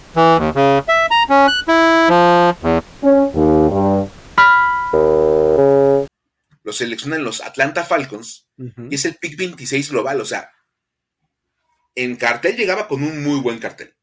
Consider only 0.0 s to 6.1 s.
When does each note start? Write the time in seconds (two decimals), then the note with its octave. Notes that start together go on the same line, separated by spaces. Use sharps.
0.16 E3
0.38 D#2
0.55 C#3
0.88 E5
1.11 A#5
1.30 C#4
1.48 F#6
1.68 E4
2.09 F3
2.63 E2
3.03 C#4
3.34 D#2
3.70 G2
4.38 B5 F6 B6
4.93 D#2
5.57 C#3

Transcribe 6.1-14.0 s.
Lo seleccionan los Atlanta Falcons y es el pick 26 global. O sea, en cartel llegaba con un muy buen cartel.